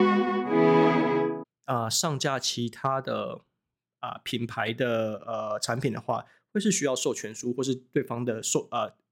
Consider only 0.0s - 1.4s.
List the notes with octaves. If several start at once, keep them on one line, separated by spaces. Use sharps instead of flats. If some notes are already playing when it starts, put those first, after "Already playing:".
Already playing: G#3 B3 F#4
C#3 E3 B3 E4 G#4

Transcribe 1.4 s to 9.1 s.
啊、上架其他的啊、品牌的呃产品的话，会是需要授权书或是对方的授啊、呃、